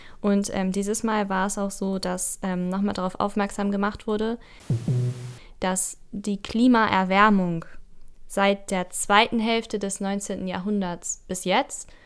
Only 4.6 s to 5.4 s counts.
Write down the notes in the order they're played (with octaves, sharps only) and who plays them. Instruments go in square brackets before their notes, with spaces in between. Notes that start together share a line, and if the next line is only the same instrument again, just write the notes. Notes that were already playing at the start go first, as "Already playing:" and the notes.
[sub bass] A2
B2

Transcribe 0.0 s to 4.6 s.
Und ähm, dieses Mal war es auch so, dass ähm, nochmal darauf aufmerksam gemacht wurde,